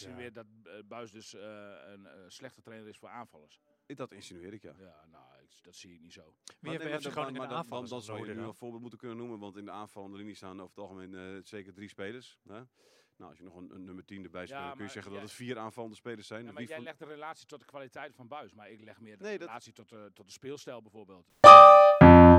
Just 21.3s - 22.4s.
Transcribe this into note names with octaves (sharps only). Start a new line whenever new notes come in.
D5 G5 D6 D#6
F2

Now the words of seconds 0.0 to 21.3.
insinueert dat eh, Buis dus eh, een eh, slechte trainer is voor aanvallers. Dat insinueer ik, ja. Ja, nou, ik- dat zie ik niet zo. Wie Maar heeft nee, FC maar Groningen dan- de zou je nu een voorbeeld moeten kunnen noemen. Want in de aanvallende linie staan over het algemeen eh, zeker drie spelers. Hè? Nou, als je nog een, een nummer 10 erbij speelt, Ja, kun je zeggen jij- dat het vier aanvallende spelers zijn. Ja, maar jij van- legt de relatie tot de kwaliteit van Buis. Maar ik leg meer de Nee, dat- relatie tot, de, tot de speelstijl bijvoorbeeld.